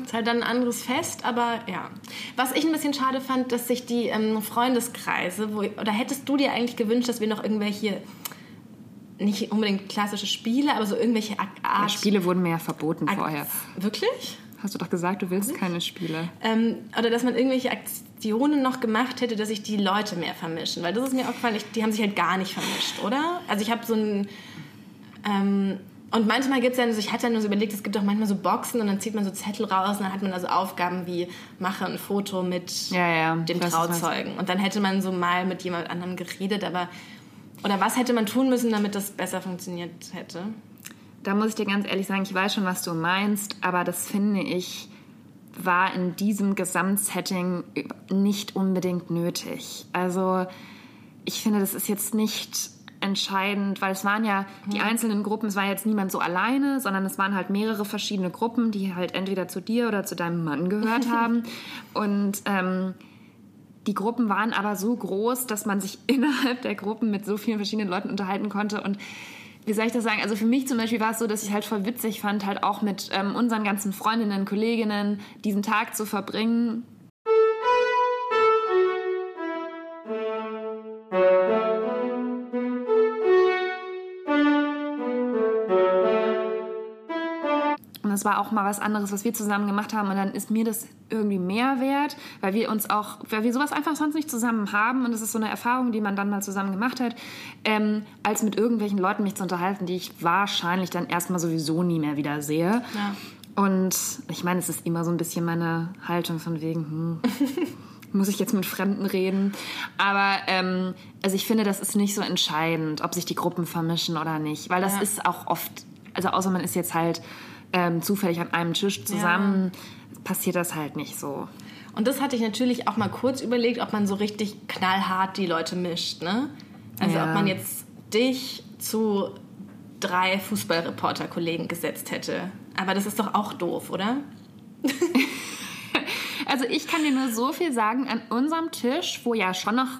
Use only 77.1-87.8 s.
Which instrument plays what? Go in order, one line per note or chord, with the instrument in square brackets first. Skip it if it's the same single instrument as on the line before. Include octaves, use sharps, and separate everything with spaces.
[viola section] A4
B4
A4
F#4
E4
A3
F#3
A3
B3
B3
A4
F#4
D4
B3
A3
F#3
A3
E4
D4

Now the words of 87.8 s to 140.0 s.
Und das war auch mal was anderes, was wir zusammen gemacht haben. Und dann ist mir das irgendwie mehr wert, weil wir uns auch, weil wir sowas einfach sonst nicht zusammen haben. Und das ist so eine Erfahrung, die man dann mal zusammen gemacht hat, ähm, als mit irgendwelchen Leuten mich zu unterhalten, die ich wahrscheinlich dann erstmal sowieso nie mehr wieder sehe. Ja. Und ich meine, es ist immer so ein bisschen meine Haltung von wegen, hm, muss ich jetzt mit Fremden reden? Aber ähm, also ich finde, das ist nicht so entscheidend, ob sich die Gruppen vermischen oder nicht, weil das Ja. ist auch oft, also außer man ist jetzt halt ähm, zufällig an einem Tisch zusammen, passiert das halt nicht so. Und das hatte ich natürlich auch mal kurz überlegt, ob man so richtig knallhart die Leute mischt, ne? Also Ja. ob man jetzt dich zu drei Fußballreporter-Kollegen gesetzt hätte. Aber das ist doch auch doof, oder? Also ich kann dir nur so viel sagen, an unserem Tisch, wo ja schon noch